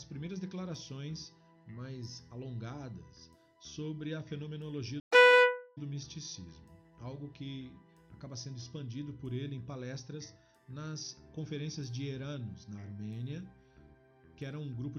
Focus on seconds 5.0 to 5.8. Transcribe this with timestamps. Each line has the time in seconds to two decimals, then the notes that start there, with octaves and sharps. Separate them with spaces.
5.13 B4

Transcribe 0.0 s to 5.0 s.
primeiras declarações mais alongadas sobre a fenomenologia